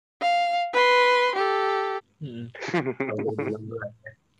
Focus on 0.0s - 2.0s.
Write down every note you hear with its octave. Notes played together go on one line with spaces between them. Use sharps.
F5
B4 C6
G4 A4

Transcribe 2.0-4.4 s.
Tahun 2016 ya.